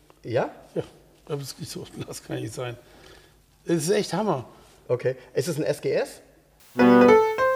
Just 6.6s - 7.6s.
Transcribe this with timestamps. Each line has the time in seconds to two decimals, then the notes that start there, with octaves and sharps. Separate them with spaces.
6.78 B2 G3 B3 B4
7.01 B4
7.08 A4
7.38 C5